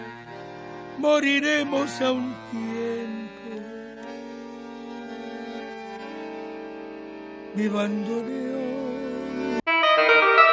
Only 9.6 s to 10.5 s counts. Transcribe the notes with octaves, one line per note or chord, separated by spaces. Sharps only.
E4
D#5
D#3
A#4
G4
E5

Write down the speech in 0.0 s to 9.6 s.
moriremos a un tiempo. Mi bandoneón